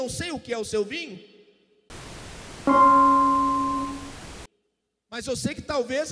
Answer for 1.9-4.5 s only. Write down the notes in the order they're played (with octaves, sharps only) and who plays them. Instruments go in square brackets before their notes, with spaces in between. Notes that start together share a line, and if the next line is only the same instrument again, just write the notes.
[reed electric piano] C#4 C6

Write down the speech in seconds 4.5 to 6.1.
mas eu sei que talvez